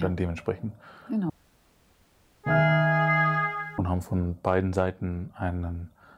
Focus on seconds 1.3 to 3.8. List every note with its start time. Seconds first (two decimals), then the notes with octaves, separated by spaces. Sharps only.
2.46 D#3 G#4 E5 F6